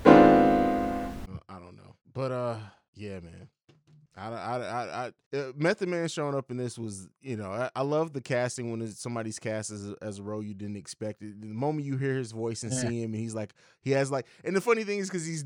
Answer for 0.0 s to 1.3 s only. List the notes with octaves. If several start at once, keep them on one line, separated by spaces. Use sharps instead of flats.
D#3 G#3 B3 C4 D4 F4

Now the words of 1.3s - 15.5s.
Uh, I don't know. But uh, yeah, man. I, I, I, I uh, Method Man showing up in this was, you know, I, I love the casting when somebody's cast as a, as a role you didn't expect. It. The moment you hear his voice and Yeah. see him, and he's like, he has like, and the funny thing is because he's